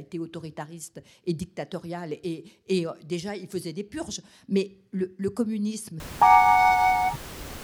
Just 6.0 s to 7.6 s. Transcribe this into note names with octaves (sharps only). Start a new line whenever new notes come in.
F#5 G#5 A#5 D6